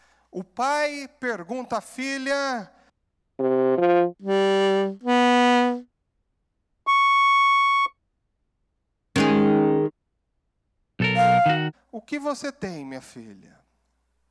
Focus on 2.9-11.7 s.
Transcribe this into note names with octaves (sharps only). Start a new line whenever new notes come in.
C3
F3
G3
B3
C#6
D#3 G#3 C#4 D#4 G#4
B1 A4 A#4
F5
D#3 F#4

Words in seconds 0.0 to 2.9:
O pai pergunta à filha: